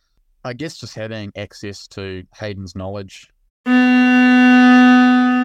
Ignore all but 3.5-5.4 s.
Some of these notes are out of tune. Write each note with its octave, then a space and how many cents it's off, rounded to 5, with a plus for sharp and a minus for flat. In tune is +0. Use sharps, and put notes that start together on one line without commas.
B3 +25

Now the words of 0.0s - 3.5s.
I guess just having access to Hayden's knowledge